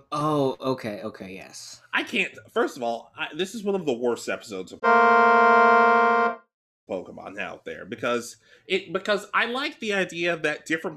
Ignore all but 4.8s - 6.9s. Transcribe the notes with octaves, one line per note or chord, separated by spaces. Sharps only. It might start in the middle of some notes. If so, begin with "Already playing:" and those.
A3 A#3 A#4 C5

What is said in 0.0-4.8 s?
Oh, okay. Okay. Yes. I can't. First of all, I, this is one of the worst episodes of